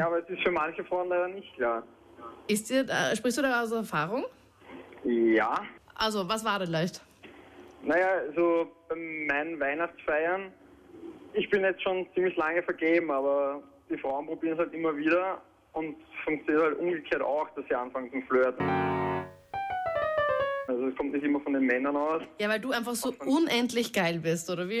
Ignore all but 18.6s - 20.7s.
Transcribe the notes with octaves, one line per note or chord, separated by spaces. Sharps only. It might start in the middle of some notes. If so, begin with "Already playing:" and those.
Already playing: F#2 D3 F#3 A#3
G5
G5
F#5
E5
D5
D#5
D5
C5
C#5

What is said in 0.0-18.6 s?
Ja, aber es ist für manche Frauen leider nicht klar. Ist dir, äh, sprichst du da aus Erfahrung? Ja, Also, was war denn leicht? Naja, so bei meinen Weihnachtsfeiern, ich bin jetzt schon ziemlich lange vergeben, aber die Frauen probieren es halt immer wieder und funktioniert halt umgekehrt auch, dass sie anfangen zum Flirten.